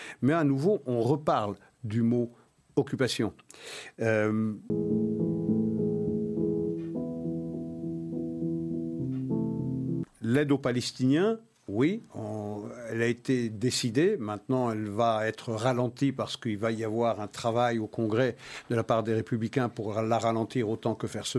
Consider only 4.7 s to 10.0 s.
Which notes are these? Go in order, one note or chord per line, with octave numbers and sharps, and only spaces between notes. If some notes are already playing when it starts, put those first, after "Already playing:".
Already playing: A2 E3 G#3
A2
E3 G#3
A2
E3 G#3
A2
E3 G#3
E3
B3 E4
E3
B3 E4
E3
B3 E4
E3
B3 E4
C3
E3 A3 E4
C3
E3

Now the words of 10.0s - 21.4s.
l'aide aux Palestiniens oui, elle a été décidée. Maintenant, elle va être ralentie parce qu'il va y avoir un travail au Congrès de la part des Républicains pour la ralentir autant que faire se